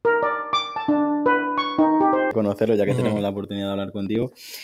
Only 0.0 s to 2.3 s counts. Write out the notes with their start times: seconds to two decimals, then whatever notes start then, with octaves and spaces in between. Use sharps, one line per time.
0.05 A#4
0.23 D5
0.53 D6
0.76 A5
0.88 D4
1.26 B4
1.58 C#6
1.79 D#4
2.01 G4
2.13 C5